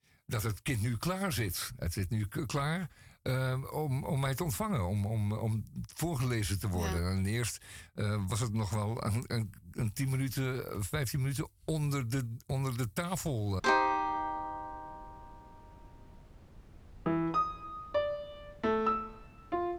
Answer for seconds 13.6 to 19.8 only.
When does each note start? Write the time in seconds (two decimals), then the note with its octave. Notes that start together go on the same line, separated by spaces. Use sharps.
13.64 D#4 G4 C5
17.06 E3
17.34 D#6
17.94 D5
18.63 A3
18.86 E6
19.52 F4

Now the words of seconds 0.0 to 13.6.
dat het kind nu klaar zit. Het zit nu klaar ehm, om, om mij te ontvangen, om, om, om voorgelezen te worden. Ja. En eerst eh, was het nog wel een, een, een 10 minuten, 15 minuten onder de, onder de tafel.